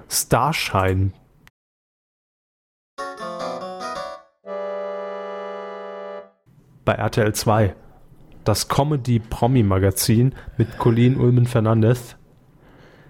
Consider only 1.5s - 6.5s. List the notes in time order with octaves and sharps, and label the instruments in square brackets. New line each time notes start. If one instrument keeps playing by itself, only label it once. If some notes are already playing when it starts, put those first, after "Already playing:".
[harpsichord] C#4 F#4 A4 A#5
F3 A3 A4
B2 F3 C4 D4 E4
F#3
B3 E4 A#4 B4 D#5
D4 E4 C#5 F#5
[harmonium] G3 G#4 B4 D5 E5